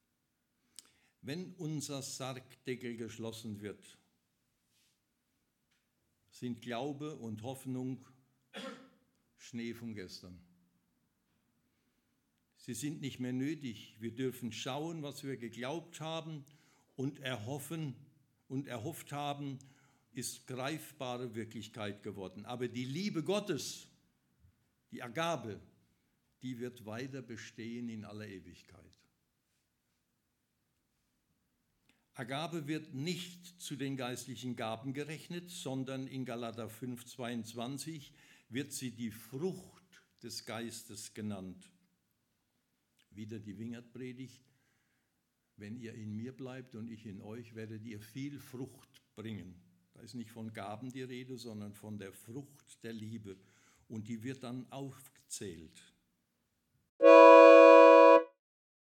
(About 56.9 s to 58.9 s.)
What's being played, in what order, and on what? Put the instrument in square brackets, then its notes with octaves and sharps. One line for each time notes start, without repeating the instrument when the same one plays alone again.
[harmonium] E4 B4 C#5